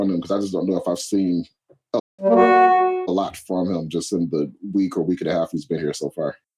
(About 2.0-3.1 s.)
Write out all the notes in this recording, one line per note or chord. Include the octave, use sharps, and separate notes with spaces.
G3
A#3
F#4